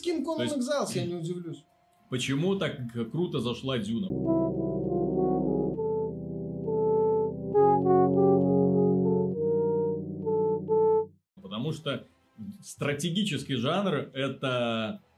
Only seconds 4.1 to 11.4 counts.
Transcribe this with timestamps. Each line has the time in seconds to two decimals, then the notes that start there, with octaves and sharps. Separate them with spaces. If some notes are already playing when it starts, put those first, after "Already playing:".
Already playing: C2 C3 D#3 F#3
4.27 E4
4.56 E4
4.86 F4
5.16 F#4
5.46 G#4
5.75 E2 C3 E3 G3 A4
6.66 A4
7.55 F#2 C#3 F#3 G#4
7.85 F#4
8.15 G4
8.44 G#4
8.74 G#4
9.03 A4
9.34 G2 D#3 F#3 A#4
10.23 A4
10.69 A4